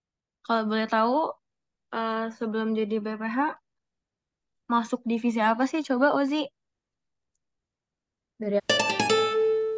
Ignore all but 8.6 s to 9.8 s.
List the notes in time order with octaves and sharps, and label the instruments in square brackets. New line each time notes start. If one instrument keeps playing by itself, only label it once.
[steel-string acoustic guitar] D5
A5
G4
G#5
A4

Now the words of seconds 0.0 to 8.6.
kalau boleh tahu, eh, sebelum jadi BPH, masuk divisi apa sih? Coba, Ozi. Dari